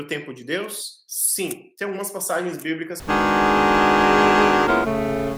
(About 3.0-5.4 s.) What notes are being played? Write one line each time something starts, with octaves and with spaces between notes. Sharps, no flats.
D#3 G#3 B3 D4 F#4 G#4
G#3 A#3 B3 C#4 E4 F4
C#3 A3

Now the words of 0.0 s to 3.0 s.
o tempo de Deus? Sim, tem algumas passagens bíblicas